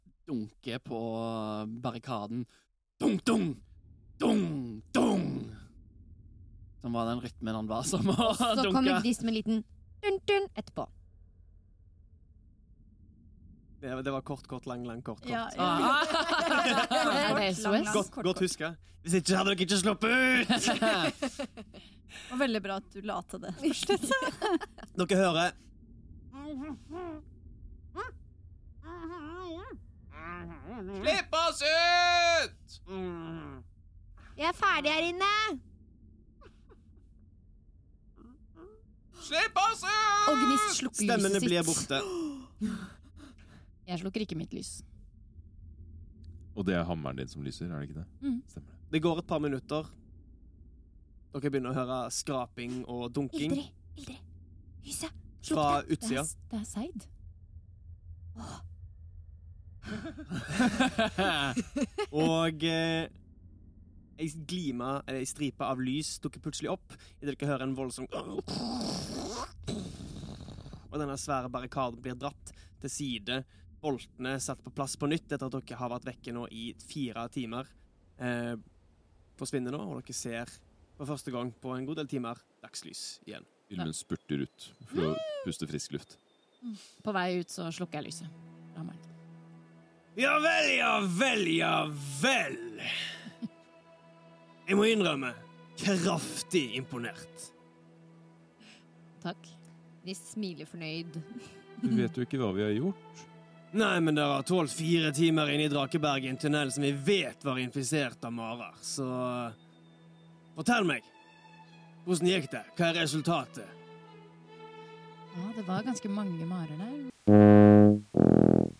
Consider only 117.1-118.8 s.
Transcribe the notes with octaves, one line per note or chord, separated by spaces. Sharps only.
G#2
E1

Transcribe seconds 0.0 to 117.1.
dunker på barrikaden. Dung, dung! Dung, dung! Som var den rytmen han var som å Så kommer dunke. Gnist med en liten dun-dun etterpå. Det, det var kort, kort, lang, lang, kort, kort. Ja, Ah. Er SOS? Godt, godt huska. Hvis ikke hadde dere ikke sluppet ut! Det var veldig bra at du la til det. først. Dere hører Slipp oss ut! Jeg er ferdig her inne! Slipp oss ut! Og Gnist slukker Stemmene lyset sitt. blir borte. Jeg slukker ikke mitt lys. Og det er hammeren din som lyser, er det ikke det? Mm. Stemmer det. Det går et par minutter. Dere begynner å høre skraping og dunking Ildrid, Ildrid, lyset! fra Det utsida. er, det er Seid. Og eh, ei glime, eller ei stripe av lys dukker plutselig opp idet dere hører en voldsom Og denne svære barrikaden blir dratt til side. Boltene satt på plass på nytt etter at dere har vært vekke nå i fire timer. Eh, forsvinner nå, og dere ser for første gang på en god del timer dagslys igjen. Vilmund spurter ut for å puste frisk luft. På vei ut så slukker jeg lyset. Hammeren. Ja vel, ja vel, ja vel. Jeg må innrømme kraftig imponert. Takk. Gnist smiler fornøyd. Du vet jo ikke hva vi har gjort. Nei, men dere har tålt fire timer inne i Drakeberg i en tunnel som vi vet var infisert av marer, så Fortell meg. Hvordan gikk det? Hva er resultatet? Ja, det var ganske mange marer der.